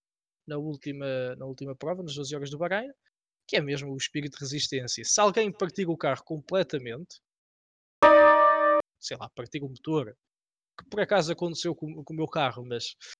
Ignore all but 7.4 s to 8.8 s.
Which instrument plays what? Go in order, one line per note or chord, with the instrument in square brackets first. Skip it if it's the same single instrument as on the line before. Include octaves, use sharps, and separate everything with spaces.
[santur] D#4 D5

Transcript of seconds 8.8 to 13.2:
sei lá, partir o motor, que por acaso aconteceu com, com o meu carro, mas